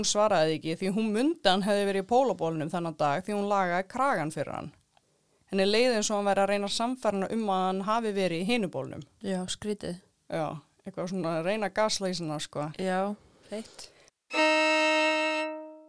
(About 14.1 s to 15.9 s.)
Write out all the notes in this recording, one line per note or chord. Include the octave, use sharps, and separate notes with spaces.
D#4 E6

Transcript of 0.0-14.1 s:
svaraði ekki því hún mundan hefði verið í pólabólnum þannig dag því hún lagaði kragan fyrir hann. Henni leiði eins og hann væri að reyna samfærna um að hann hafi verið í hinubólnum Já, skrítið. já, eitthvað svona reyna gaslæsina sko. Já, feitt.